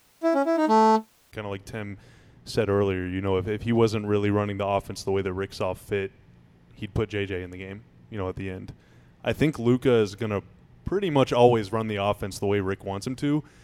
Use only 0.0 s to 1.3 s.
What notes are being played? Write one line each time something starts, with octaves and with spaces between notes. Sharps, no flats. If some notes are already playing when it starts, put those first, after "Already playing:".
E4
C#4
E4
D#4
A3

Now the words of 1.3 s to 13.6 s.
Kind of like Tim said earlier, you know, if, if he wasn't really running the offense the way that Rick saw fit, he'd put JJ in the game, you know, at the end. I think Luka is going to pretty much always run the offense the way Rick wants him to.